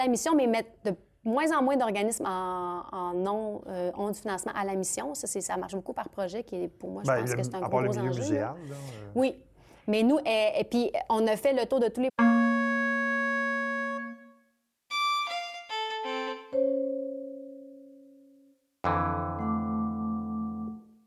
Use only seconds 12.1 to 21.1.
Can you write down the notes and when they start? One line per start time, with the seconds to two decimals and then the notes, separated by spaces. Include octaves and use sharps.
12.19 A#3 C#5
14.91 D6
15.29 F5
15.70 A4
16.04 C4 A4
16.52 C#4 C5 C#5
18.84 F2 D3 E3
19.39 A3 F#5 D6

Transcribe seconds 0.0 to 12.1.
la mission, mais mettre de moins en moins d'organismes en, non euh, ont du financement à la mission. Ça, ça marche beaucoup par projet, qui est, pour moi, je ben, pense que c'est un gros enjeu. Euh. Oui, mais nous, et, puis on a fait le tour de tous les